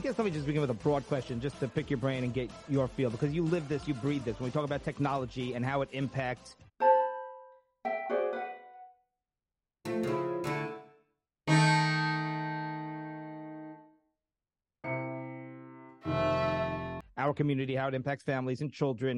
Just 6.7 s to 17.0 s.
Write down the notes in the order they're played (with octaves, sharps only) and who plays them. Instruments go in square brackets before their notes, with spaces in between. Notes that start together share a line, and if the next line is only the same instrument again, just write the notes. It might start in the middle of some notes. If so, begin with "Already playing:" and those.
[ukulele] C5 A5 B5
E5 G5
F#4 G#4 C5 D5
B4 F#5
[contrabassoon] F3 [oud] A3
[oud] C#3 E4
D3 A3 E4
[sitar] D#3 A3 D#4
[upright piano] C3 E4 C#7
[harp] F1 [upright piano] D#3 [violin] A3 [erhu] E5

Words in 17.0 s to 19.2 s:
our community, how it impacts families and children,